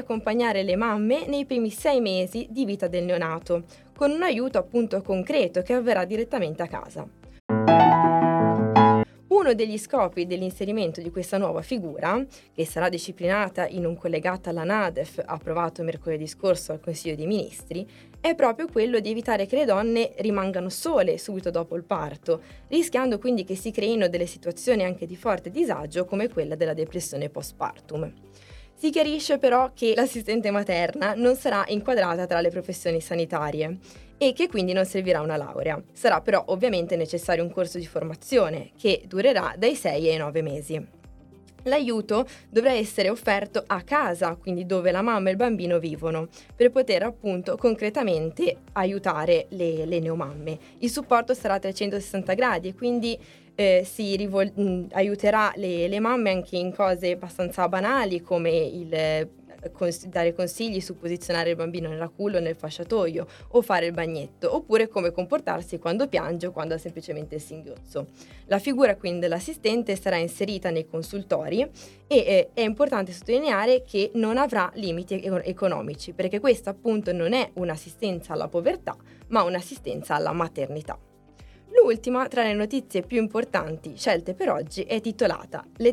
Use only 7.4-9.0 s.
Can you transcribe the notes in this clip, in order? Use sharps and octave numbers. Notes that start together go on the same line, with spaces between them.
A2
E3 E5 G#5
F#5 A5
E3
G#5 B5
E3
E3
A2
A2
A2 G#5 B5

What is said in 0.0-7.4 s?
accompagnare le mamme nei primi sei mesi di vita del neonato, con un aiuto appunto concreto che avverrà direttamente a casa.